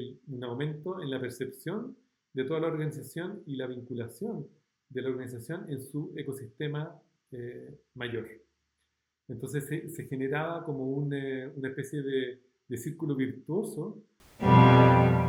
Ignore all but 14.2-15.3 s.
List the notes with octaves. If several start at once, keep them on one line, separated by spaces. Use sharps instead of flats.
F2 B2 G3